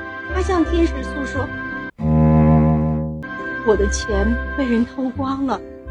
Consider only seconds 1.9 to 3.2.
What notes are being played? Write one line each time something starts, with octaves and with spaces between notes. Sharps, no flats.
D#2